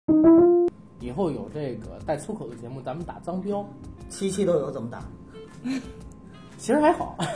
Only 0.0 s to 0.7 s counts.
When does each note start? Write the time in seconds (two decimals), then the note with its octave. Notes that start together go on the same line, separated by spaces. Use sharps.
0.08 D#4
0.24 E4
0.38 F4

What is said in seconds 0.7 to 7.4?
以后有这个带粗口的节目，咱们打脏标，七七都有怎么打？其实还好，